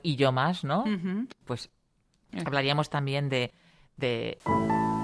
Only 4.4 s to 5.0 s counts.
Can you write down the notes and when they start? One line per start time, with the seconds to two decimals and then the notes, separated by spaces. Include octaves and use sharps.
4.46 A1 A2 E3 B5
4.70 A5